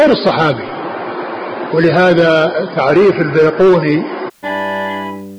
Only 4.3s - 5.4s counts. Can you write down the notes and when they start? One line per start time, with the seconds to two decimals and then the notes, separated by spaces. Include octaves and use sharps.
4.43 G2 D4 E4 G#5 B5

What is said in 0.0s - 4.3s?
غير الصحابي. ولهذا تعريف البيقوني